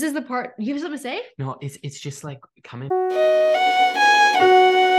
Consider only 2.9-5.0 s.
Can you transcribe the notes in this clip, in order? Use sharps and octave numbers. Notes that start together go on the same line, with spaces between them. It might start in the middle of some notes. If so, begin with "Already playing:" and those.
Already playing: F#4
D#5
F#5
G#5
F#4 F#5